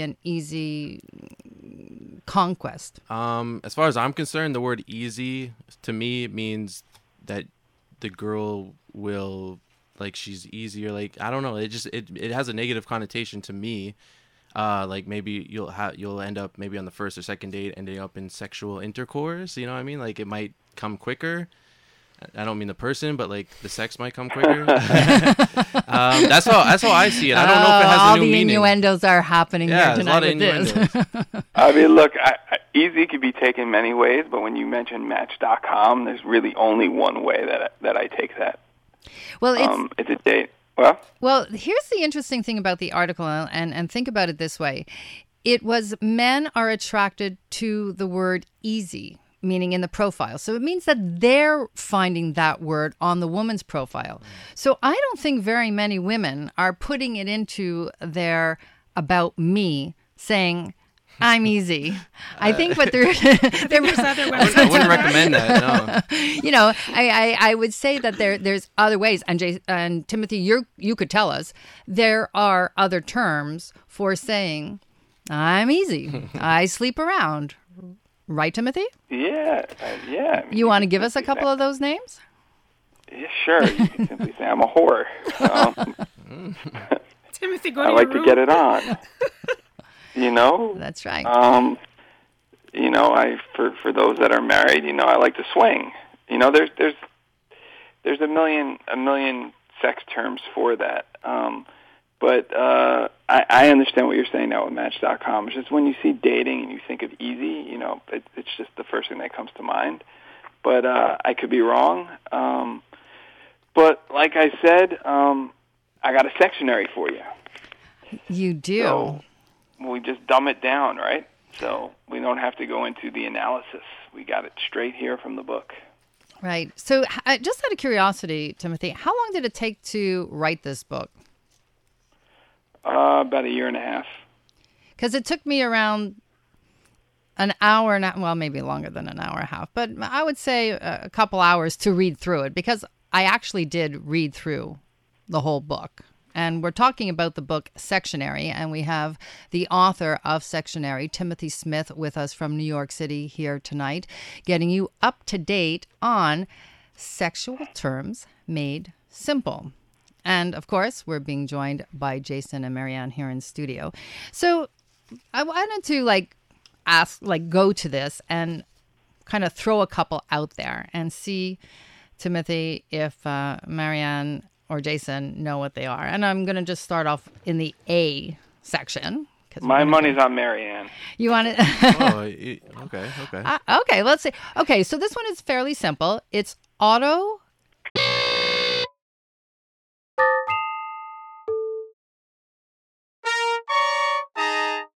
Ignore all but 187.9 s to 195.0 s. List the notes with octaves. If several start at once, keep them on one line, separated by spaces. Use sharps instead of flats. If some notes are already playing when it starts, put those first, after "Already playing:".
B4 C#5
C5 A5 D6 D#6 A6 A#6
A5 D#6 C7 E7 F7
A4
A#4
C#5 D5 A#5 C#6
D#4 G#4 D#5 A5 A#5 D#6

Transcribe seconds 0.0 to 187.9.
an easy conquest? Um, as far as I'm concerned, the word easy to me means that the girl will like she's easier. Like I don't know. It just it it has a negative connotation to me. Uh, like maybe you'll have you'll end up maybe on the first or second date ending up in sexual intercourse. You know what I mean? Like it might come quicker. I don't mean the person, but like the sex might come quicker. um, that's how that's how I see it. I don't know if it has Oh, all a new the meaning. innuendos are happening Yeah, here there's a lot tonight of with this. I mean, look, I, I, easy could be taken many ways, but when you mention Match.com, there's really only one way that I, that I take that. well, it's Um, it's a date. Well, Well, here's the interesting thing about the article, and, and think about it this way it was men are attracted to the word easy, meaning in the profile. So it means that they're finding that word on the woman's profile. So I don't think very many women are putting it into their about me saying, I'm easy. I think what they're, they're There's other ways. I wouldn't recommend that. No. you know, I, I, I would say that there there's other ways, and Jay, and Timothy, you you could tell us there are other terms for saying I'm easy, I sleep around, right, Timothy? yeah, uh, yeah. I You want to give us a couple say- of those names? Yeah, sure. You can simply say I'm a whore. Um, Timothy, go I to like your to room. get it on. you know, That's right. um, you know, I for for those that are married, you know, I like to swing. You know, there's there's there's a million a million sex terms for that. Um, but uh, I, I understand what you're saying now with Match.com. It's just when you see dating and you think of easy, you know, it, it's just the first thing that comes to mind. But uh, I could be wrong. Um, but like I said, um, I got a sextionary for you. you do. So we just dumb it down, right? So we don't have to go into the analysis. We got it straight here from the book. Right. So, uh, just out of curiosity, Timothy, how long did it take to write this book? Uh, about a year and a half. Because it took me around an hour and well, maybe longer than an hour and a half, but I would say a couple hours to read through it because I actually did read through the whole book. And we're talking about the book Sextionary, and we have the author of Sextionary, Timothy Smith, with us from New York City here tonight, getting you up to date on sexual terms made simple. And of course, we're being joined by Jason and Marianne here in studio. So I wanted to like ask, like, go to this and kind of throw a couple out there and see, Timothy, if uh, Marianne or Jason know what they are. And I'm going to just start off in the A section. 'cause My money's on Marianne. You want it? Oh, okay, okay. Uh, okay, let's see. Okay, so this one is fairly simple. It's auto